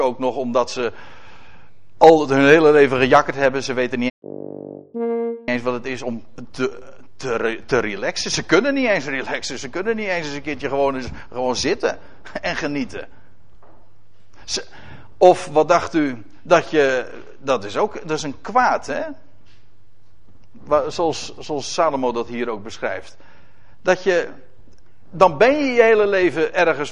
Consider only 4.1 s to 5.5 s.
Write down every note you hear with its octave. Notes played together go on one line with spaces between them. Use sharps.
G1
A#3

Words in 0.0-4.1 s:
ook nog omdat ze al hun hele leven gejakkerd hebben. Ze weten niet